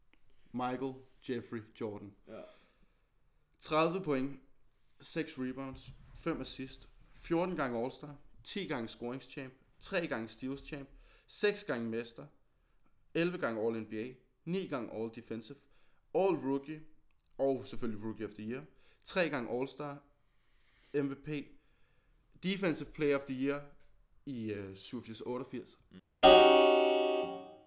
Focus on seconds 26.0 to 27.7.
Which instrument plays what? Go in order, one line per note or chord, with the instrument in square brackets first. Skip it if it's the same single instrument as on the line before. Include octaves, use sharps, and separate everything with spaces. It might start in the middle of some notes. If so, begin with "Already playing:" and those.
[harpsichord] C#4 D#4 F#4 G4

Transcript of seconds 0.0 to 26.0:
Michael Jeffrey Jordan. Ja. 30 point, 6 rebounds, 5 assist, 14 gange All-Star, 10 gange scoringschamp, 3 gange steals champ, 6 gange mester, 11 gange All-NBA, 9 gange All-Defensive, All-Rookie, og selvfølgelig Rookie of the Year, 3 gange All-Star, MVP, Defensive Player of the Year i øh, 87-88, mm.